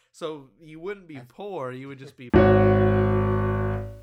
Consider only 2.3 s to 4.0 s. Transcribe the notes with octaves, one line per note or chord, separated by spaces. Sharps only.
G#1 F#4 C#5